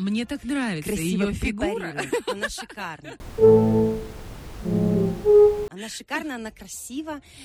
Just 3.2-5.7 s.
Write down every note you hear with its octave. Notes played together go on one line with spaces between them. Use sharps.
A2 E3 A3 A4
A2 F3 G#3
G4
G#4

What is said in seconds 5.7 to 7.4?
Она шикарна, она красива.